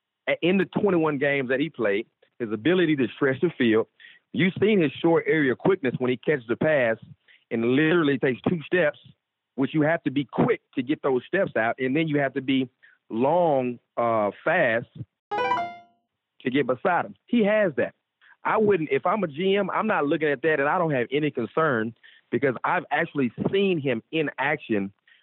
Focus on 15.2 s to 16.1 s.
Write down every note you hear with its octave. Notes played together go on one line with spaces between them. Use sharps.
G#4
B4
G5
B5
F5